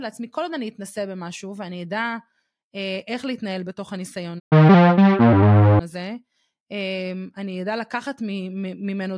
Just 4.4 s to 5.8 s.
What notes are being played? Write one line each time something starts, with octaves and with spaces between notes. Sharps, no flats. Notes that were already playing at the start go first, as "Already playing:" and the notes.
D#3
G3
F3
G3
A#2
G2
G#2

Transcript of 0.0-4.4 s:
לעצמי כל עוד אני אתנסה במשהו ואני אדע אה, איך להתנהל בתוך הניסיון